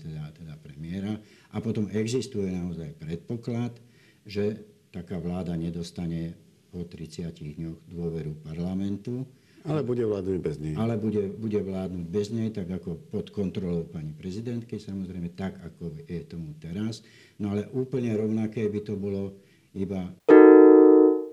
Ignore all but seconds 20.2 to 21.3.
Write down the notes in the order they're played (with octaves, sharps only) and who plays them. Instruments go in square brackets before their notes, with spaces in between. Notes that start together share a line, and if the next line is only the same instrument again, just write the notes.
[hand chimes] D#4 F#4 A4 A#4